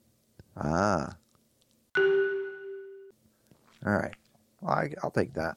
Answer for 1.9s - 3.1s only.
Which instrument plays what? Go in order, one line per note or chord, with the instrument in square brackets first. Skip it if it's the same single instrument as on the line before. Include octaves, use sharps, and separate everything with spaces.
[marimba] G4 F#6